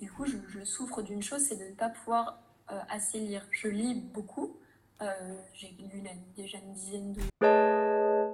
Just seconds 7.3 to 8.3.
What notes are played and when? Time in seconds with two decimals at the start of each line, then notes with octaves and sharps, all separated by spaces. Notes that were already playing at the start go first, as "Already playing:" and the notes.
7.41 A3 G#4 B4 C#5 D#5 A5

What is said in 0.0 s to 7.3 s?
du coup, je, je souffre d'une chose, c'est de ne pas pouvoir euh, assez lire. Je lis beaucoup. Euh, j'ai lu déjà une dizaine de